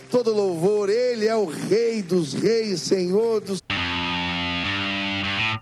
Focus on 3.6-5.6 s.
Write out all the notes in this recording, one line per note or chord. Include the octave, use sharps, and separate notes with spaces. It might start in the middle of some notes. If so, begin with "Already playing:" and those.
G2
F2
G2
G2
A2